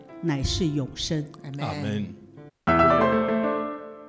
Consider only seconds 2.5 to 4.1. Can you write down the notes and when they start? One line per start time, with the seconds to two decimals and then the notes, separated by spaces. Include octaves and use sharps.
2.67 E2 E5 E6
2.79 C3 E5 E6
2.90 D5 D6
2.98 A3 C5 C6
3.12 A3
3.28 A3
3.43 D4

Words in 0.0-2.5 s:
乃是永生。阿门。